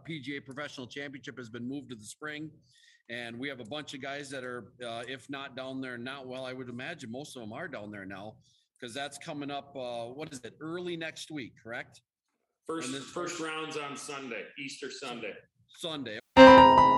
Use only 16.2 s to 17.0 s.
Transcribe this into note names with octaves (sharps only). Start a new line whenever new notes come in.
C4 A#5
B5
A#5
B5